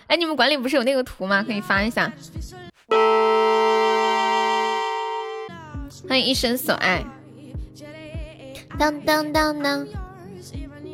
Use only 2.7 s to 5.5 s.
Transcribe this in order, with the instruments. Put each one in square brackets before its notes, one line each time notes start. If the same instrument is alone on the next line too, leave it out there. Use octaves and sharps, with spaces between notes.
[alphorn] A3 [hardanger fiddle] G4 C6 [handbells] A4 [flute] A#5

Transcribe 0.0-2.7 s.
哎，你们管理不是有那个图吗？可以发一下。